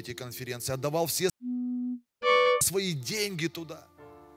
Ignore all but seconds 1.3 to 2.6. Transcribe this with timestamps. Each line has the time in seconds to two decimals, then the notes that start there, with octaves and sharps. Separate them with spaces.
1.42 B3
2.23 B4 D5 C#6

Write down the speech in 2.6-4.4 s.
свои деньги туда.